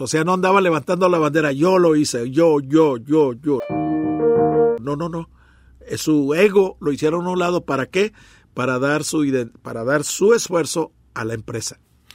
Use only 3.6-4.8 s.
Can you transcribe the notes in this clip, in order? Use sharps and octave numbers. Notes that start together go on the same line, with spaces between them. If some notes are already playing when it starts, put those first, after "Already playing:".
Already playing: D5
D#2
D#3
D#2
A#3
D#2
A#3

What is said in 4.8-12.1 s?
No, no, no. Su ego lo hicieron a un lado. ¿Para qué? Para dar su, para dar su esfuerzo a la empresa.